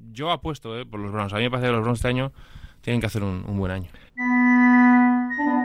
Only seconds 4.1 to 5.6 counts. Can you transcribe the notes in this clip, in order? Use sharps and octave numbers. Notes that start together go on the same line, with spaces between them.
B3 B6
A#6
D4
B3